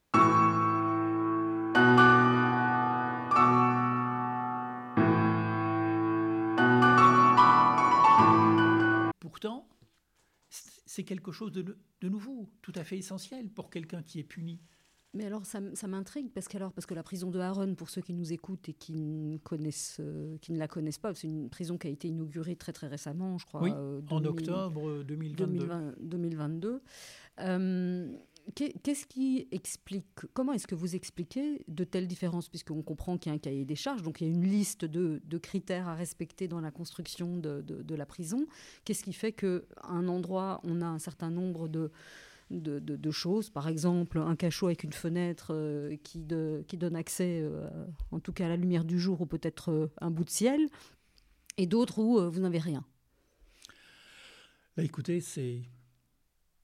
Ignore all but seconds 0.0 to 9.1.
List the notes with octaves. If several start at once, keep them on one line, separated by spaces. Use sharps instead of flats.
A2 E3 C#6 E6
B2 F#6
D6 F#6
D6
B2 C#6 E6
A2 E3
B2 F#6
D6 F#6
C#6 E6
B5 D6
C#6
B5
A5 C#6
A2 E3 B5 D6
F#6
F#6